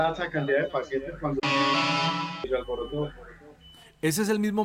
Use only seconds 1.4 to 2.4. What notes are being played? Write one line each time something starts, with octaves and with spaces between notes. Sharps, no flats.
C#3 D4
C#4
D4
E3 D4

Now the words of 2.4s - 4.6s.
se alborotó. ¿Ese es el mismo